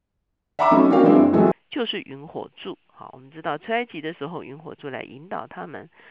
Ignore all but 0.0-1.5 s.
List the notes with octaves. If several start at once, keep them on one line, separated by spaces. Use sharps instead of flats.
E5 F#5 A#5 B5 D6 E6
F#3 A3 C#4 D#4
C#4 D4 F#4 A#4 F5 G5
E3 F#3 G#3 C4 D4 E4
F#1
A2 E3 F#3 G#3 A3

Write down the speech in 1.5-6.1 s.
就是云火柱。好，我们知道出埃及的时候，云火柱来引导他们。